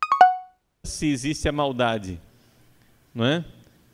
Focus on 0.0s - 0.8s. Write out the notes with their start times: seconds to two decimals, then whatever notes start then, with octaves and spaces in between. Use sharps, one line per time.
0.03 D#6
0.12 C#6
0.21 F#5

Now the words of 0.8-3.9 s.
se existe a maldade? Não é?